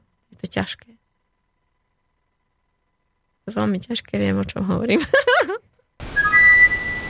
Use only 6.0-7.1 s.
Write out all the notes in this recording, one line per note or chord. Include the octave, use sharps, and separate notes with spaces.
G#6
D#6
B6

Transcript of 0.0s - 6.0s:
je to ťažké. To veľmi ťažké, viem, o čom hovorím.